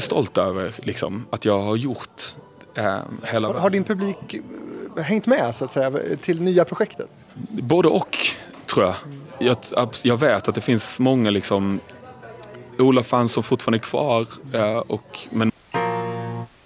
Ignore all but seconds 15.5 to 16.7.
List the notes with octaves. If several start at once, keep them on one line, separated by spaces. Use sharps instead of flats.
A#2 F3 F#3 A#4 A#5